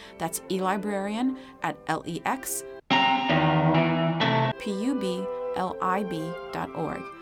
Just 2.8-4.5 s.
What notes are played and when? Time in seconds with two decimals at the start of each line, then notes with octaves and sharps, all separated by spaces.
2.91 C4 A#5
3.29 E2 D#3
3.75 E3
4.21 C3 A3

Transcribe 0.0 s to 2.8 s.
That's elibrarian at